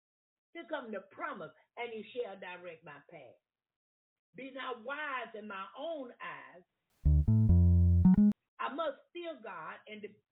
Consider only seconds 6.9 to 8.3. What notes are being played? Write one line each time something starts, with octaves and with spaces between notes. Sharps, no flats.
D2
A2
F2
F#3
G#3